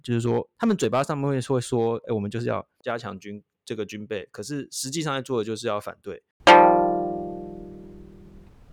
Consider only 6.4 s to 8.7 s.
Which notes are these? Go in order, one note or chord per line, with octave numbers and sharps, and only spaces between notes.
D#3 F3 G3